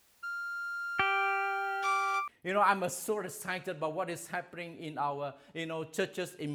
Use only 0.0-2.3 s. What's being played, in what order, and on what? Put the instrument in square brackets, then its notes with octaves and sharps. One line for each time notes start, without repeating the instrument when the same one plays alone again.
[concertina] F6
[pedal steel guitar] G4
[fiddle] D6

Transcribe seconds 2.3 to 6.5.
You know, I'm so excited about what is happening in our, you know, churches in